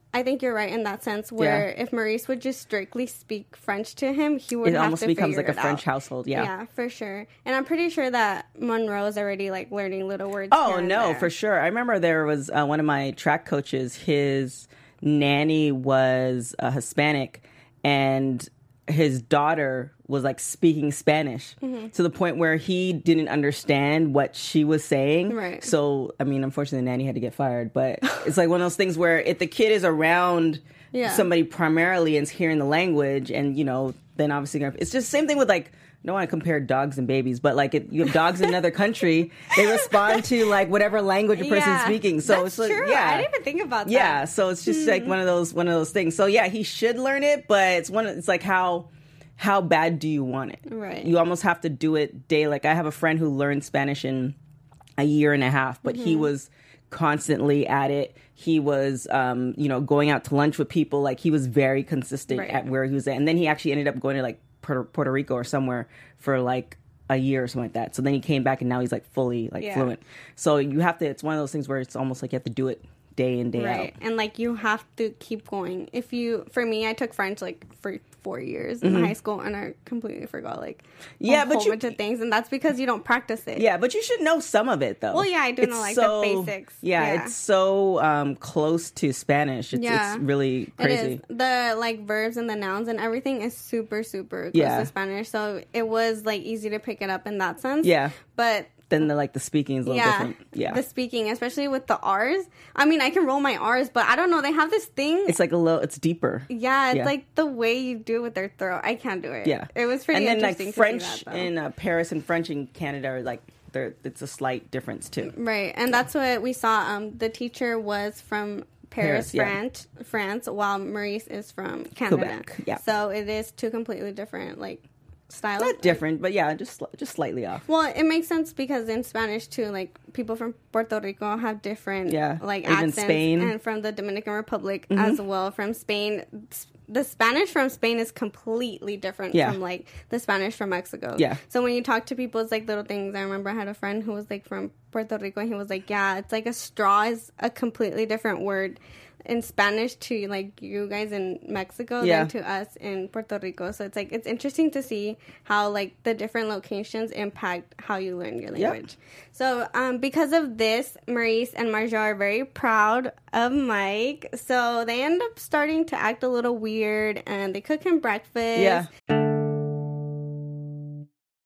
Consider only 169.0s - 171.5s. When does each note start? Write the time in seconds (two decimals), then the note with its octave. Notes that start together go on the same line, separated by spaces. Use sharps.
169.09 D3 A3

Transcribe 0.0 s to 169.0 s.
I think you're right in that sense. Where Yeah. if Maryse would just strictly speak French to him, he would It almost becomes like a French out. household. Yeah. Yeah, for sure. And I'm pretty sure that Monroe is already like learning little words. Oh no, for sure. I remember there was uh, one of my track coaches. His nanny was uh, Hispanic, and his daughter was like speaking Spanish Mm-hmm. to the point where he didn't understand what she was saying. Right. So, I mean, unfortunately, the nanny had to get fired. But it's like one of those things where if the kid is around Yeah. somebody primarily and is hearing the language, and you know, then obviously it's just the same thing with like. I don't want to compare dogs and babies, but like if you have dogs in another country, they respond to like whatever language a person's Yeah, speaking. So it's like, true. yeah, I didn't even think about that. yeah. So it's just like Hmm. one of those one of those things. So yeah, he should learn it, but it's one. It's like how how bad do you want it? Right. You almost have to do it day. Like I have a friend who learned Spanish in a year and a half, but he Mm-hmm. was constantly at it. He was, um, you know, going out to lunch with people. Like he was very consistent Right. at where he was at. And then he actually ended up going to like Puerto, Puerto Rico or somewhere for like a year or something like that. So then he came back and now he's like fully like Yeah. fluent. So you have to. It's one of those things where it's almost like you have to do it day in day right out. and like you have to keep going if you for me i took french like for four years in high school and i completely forgot like Mm-hmm. Yeah, a but whole you- bunch of things and that's because you don't practice it Yeah, but you should know some of it though. Well, yeah, I do know, like, the basics. Yeah, Yeah. it's so um, close to Spanish. It's, Yeah. it's really crazy. The like verbs and the nouns and everything is super super close Yeah. to Spanish, so it was like easy to pick it up in that sense. Yeah. but Then the like the speaking is a little yeah, different. Yeah, the speaking, especially with the R's. I mean, I can roll my R's, but I don't know. They have this thing. it's like a little. It's deeper. yeah, it's yeah. like the way you do it with their throat. I can't do it. Yeah, it was pretty And then like interesting. French that, in uh, Paris and French in Canada are like there. It's a slight difference too. Right, and that's what we saw. Um, the teacher was from Paris, Paris, yeah. France, France, while Maryse is from Canada. Quebec, yeah. So it is two completely different like styles. Not different, but yeah, just just slightly off. Well, it makes sense because in Spanish too, like people from Puerto Rico have different Yeah, like even accents, Spain. Mm-hmm. and from the Dominican Republic as well. From Spain, the Spanish from Spain is completely different Yeah. from like the Spanish from Mexico. Yeah. So when you talk to people, it's like little things. I remember I had a friend who was like from Puerto Rico, and he was like, "Yeah, it's like a straw is a completely different word." In Spanish to like you guys in Mexico Yeah. than to us in Puerto Rico. So it's like it's interesting to see how like the different locations impact how you learn your Yep. language. So um, because of this, Maryse and Marjo are very proud of Mike. So they end up starting to act a little weird, and they cook him breakfast Yeah.